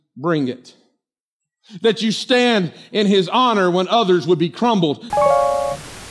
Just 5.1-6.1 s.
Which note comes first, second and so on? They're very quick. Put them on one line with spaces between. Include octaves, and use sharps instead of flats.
G#5 D5 C#6 C#5 F5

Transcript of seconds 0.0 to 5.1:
bring it. That you stand in his honor when others would be crumbled.